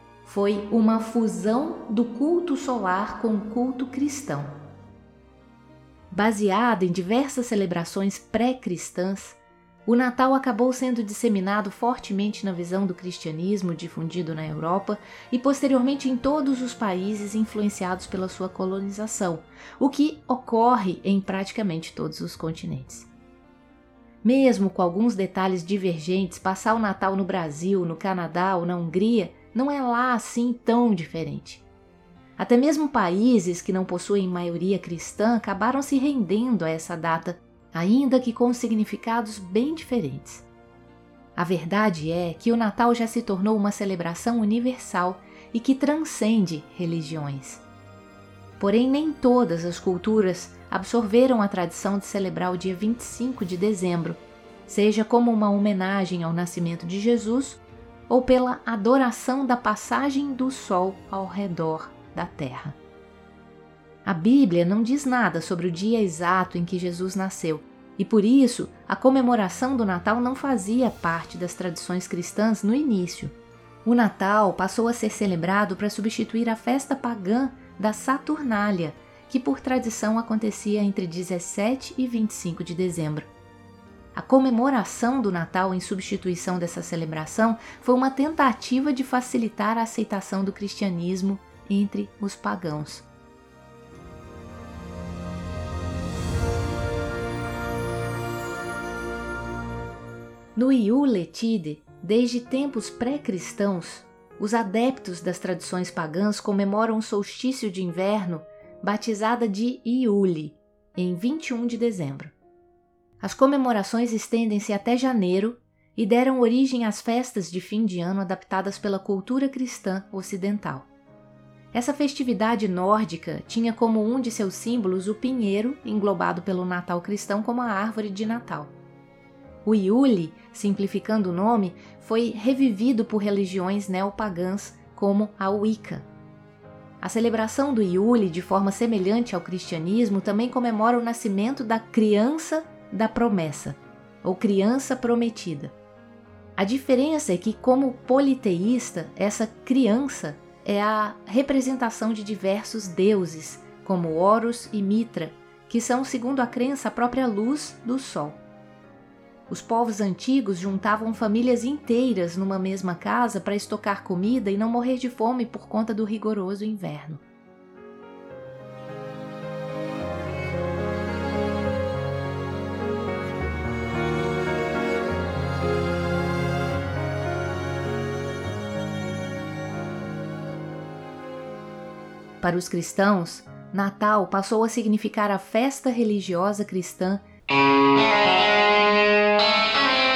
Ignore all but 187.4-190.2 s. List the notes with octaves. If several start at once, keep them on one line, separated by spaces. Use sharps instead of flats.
C#3
A3
G#3
F#3
G#3
A3
C#4
C4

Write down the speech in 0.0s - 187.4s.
foi uma fusão do culto solar com o culto cristão. Baseado em diversas celebrações pré-cristãs, o Natal acabou sendo disseminado fortemente na visão do cristianismo difundido na Europa e posteriormente em todos os países influenciados pela sua colonização, o que ocorre em praticamente todos os continentes. Mesmo com alguns detalhes divergentes, passar o Natal no Brasil, no Canadá ou na Hungria não é lá assim tão diferente. Até mesmo países que não possuem maioria cristã acabaram se rendendo a essa data, ainda que com significados bem diferentes. A verdade é que o Natal já se tornou uma celebração universal e que transcende religiões. Porém, nem todas as culturas absorveram a tradição de celebrar o dia 25 de dezembro, seja como uma homenagem ao nascimento de Jesus ou pela adoração da passagem do Sol ao redor da Terra. A Bíblia não diz nada sobre o dia exato em que Jesus nasceu, E por isso, a comemoração do Natal não fazia parte das tradições cristãs no início. O Natal passou a ser celebrado para substituir a festa pagã da Saturnália, que por tradição acontecia entre 17 e 25 de dezembro. A comemoração do Natal em substituição dessa celebração foi uma tentativa de facilitar a aceitação do cristianismo entre os pagãos. No Iuletide, desde tempos pré-cristãos, os adeptos das tradições pagãs comemoram o solstício de inverno, batizada de Iule, em 21 de dezembro. As comemorações estendem-se até janeiro e deram origem às festas de fim de ano adaptadas pela cultura cristã ocidental. Essa festividade nórdica tinha como um de seus símbolos o pinheiro, englobado pelo Natal cristão como a árvore de Natal. O Iule, simplificando o nome, foi revivido por religiões neopagãs como a Wicca. A celebração do Iule, de forma semelhante ao cristianismo, também comemora o nascimento da criança da promessa, ou criança prometida. A diferença é que, como politeísta, essa criança é a representação de diversos deuses, como Horus e Mitra, que são, segundo a crença, a própria luz do sol. Os povos antigos juntavam famílias inteiras numa mesma casa para estocar comida e não morrer de fome por conta do rigoroso inverno. Para os cristãos, Natal passou a significar a festa religiosa cristã